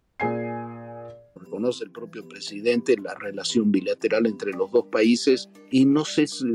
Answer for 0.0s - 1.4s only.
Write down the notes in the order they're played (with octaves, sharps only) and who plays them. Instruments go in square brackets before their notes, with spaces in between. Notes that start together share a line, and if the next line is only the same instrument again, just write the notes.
[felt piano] A#2 G#4 G#5 C7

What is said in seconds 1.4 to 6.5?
reconoce el propio presidente, la relación bilateral entre los dos países y no sé si